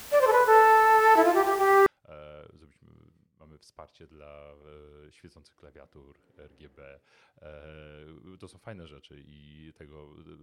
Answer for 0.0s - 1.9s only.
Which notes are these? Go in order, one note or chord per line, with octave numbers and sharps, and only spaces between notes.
D5
C5
A4
B4
A4
E4
F4
G4
G4
G4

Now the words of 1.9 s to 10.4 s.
e, zrobiliśmy, mamy wsparcie dla e, świecących klawiatur RGB. To są fajne rzeczy i tego,